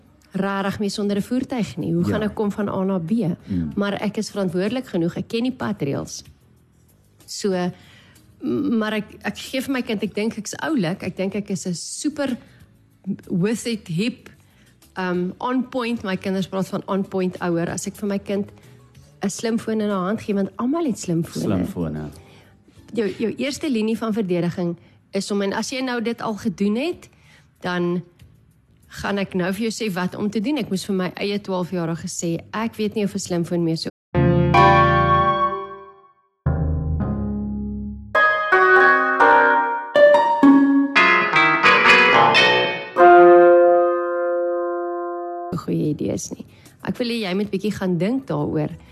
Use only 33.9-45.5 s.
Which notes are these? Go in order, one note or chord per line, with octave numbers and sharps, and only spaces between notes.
E2 C#3 F3 A3
G3 F4 G5 B5 C#6 D7
E1 D#2 C3
C#2 G#2 G#3
D#5 G#5 C6
F#4 D#6
C4 G#5
C4 D4 A#4 C5
D5
A#5
C#4
F#3 G#3 F4 C5 E5
D#3 E4
F#3 G#3 A#3 B4 C#5 D5
F#3 A#3 B3 F#4 G#4 B4
C2 A#2 D3
B1 F#4 D#5 A5
F4 C5 D#5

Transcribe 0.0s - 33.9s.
rarig mee sonder 'n voertuig nie. Hoe ja. gaan ek kom van A na B? Mm. Maar ek is verantwoordelik genoeg. Ek ken die padreëls. So maar ek ek gee vir my kind, ek dink ek's oulik. Ek dink ek is 'n super with it hip um on point my kinders praat van on point ouer as ek vir my kind 'n slimfoon in haar hand gee want almal het slimfone. Slimfone. Jou jou eerste linie van verdediging is om en as jy nou dit al gedoen het, dan gaan ek nou vir jou sê wat om te doen. Ek moes vir my eie 12-jarige gesê, ek weet nie of 'n slimfoon meer so